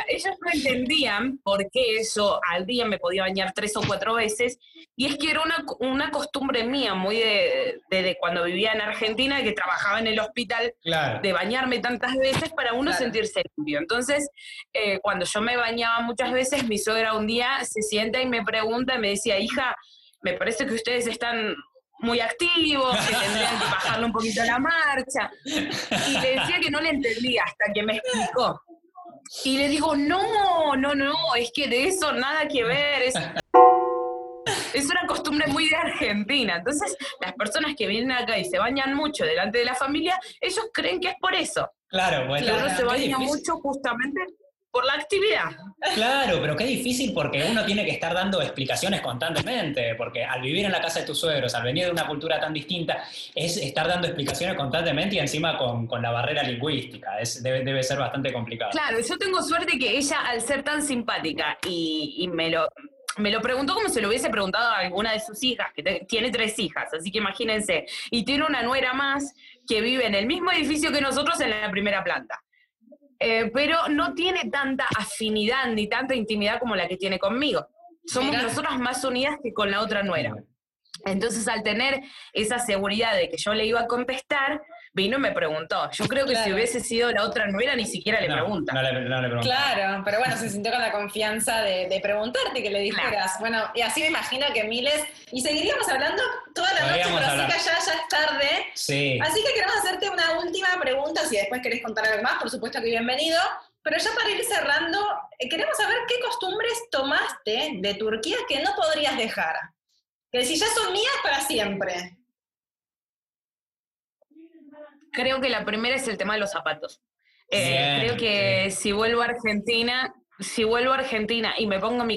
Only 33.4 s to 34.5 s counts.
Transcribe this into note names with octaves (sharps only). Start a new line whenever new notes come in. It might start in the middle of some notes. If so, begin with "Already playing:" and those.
F4 F#4 B4 F#5 A5 C6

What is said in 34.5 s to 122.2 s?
es una costumbre muy de Argentina. Entonces, las personas que vienen acá y se bañan mucho delante de la familia, ellos creen que es por eso. Claro, bueno. Que uno se baña mucho justamente por la actividad. Claro, pero qué difícil porque uno tiene que estar dando explicaciones constantemente, porque al vivir en la casa de tus suegros, al venir de una cultura tan distinta, es estar dando explicaciones constantemente y encima con, con la barrera lingüística. Es, debe, debe ser bastante complicado. Claro, yo tengo suerte que ella, al ser tan simpática y, y me lo me lo preguntó como se lo hubiese preguntado a alguna de sus hijas, que te- tiene tres hijas, así que imagínense, y tiene una nuera más que vive en el mismo edificio que nosotros en la primera planta. Eh, pero no tiene tanta afinidad ni tanta intimidad como la que tiene conmigo. Somos Mira. nosotras más unidas que con la otra nuera. Entonces, al tener esa seguridad de que yo le iba a contestar, vino y me preguntó. Yo creo que si Claro. hubiese sido la otra nuera, ni siquiera le No, pregunta. No le, no le. Claro, pero bueno, se sintió con la confianza de, de preguntarte, que le dijeras. Bueno, y así me imagino que miles. Y seguiríamos hablando toda la noche, Podríamos pero hablar. así que ya, ya es tarde. Sí. Así que queremos hacerte una última pregunta. Si después querés contar algo más, por supuesto que bienvenido. Pero ya para ir cerrando, eh, queremos saber qué costumbres tomaste de Turquía que no podrías dejar. Que si ya son mías para siempre. Creo que la primera es el tema de los zapatos. Eh, creo que si vuelvo a Argentina, si vuelvo a Argentina y me pongo mi